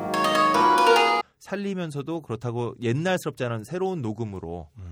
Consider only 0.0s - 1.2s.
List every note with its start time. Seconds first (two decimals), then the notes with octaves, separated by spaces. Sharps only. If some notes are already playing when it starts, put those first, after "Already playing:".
Already playing: G#2 D#3 F#3 A#3
0.14 C#5
0.24 D#5
0.35 C#5
0.54 F3 A#3 C#4 F#4 B4
0.78 B4
0.86 A#4
0.96 G#4